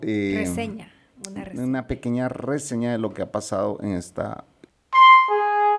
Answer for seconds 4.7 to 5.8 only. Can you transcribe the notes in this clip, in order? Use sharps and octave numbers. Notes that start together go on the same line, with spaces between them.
C6
G#4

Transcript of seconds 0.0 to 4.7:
Eh, reseña, una reseña. Una pequeña reseña de lo que ha pasado en, esta,